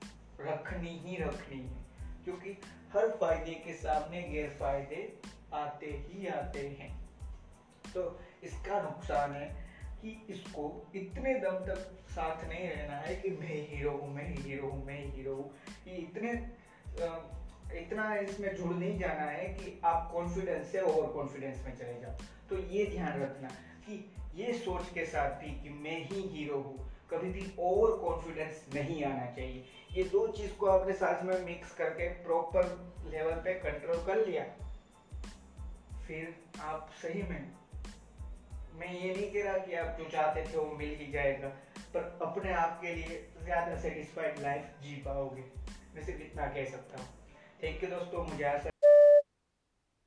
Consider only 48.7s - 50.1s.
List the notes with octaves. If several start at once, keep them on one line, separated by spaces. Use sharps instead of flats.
D5